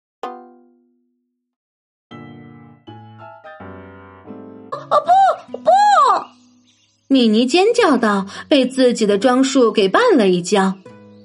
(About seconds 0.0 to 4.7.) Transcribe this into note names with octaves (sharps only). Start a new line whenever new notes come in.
B3 F4 G4
G1 A#2 D3 E6 B6 G7
A2 G#5 F#7
E5 G#5 A5 E6 F6
D#5 G5 D#6 G6 A6
F#2 G3 B3
G#2 G3 A3 C4